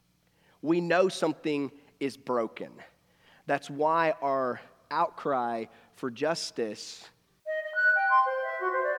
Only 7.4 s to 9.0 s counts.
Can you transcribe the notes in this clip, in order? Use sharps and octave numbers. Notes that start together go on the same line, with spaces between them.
D#5
D#5
F#6
G5
C6
C5
E5
F#4
C5
D5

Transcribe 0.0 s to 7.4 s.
We know something is broken. That's why our outcry for justice,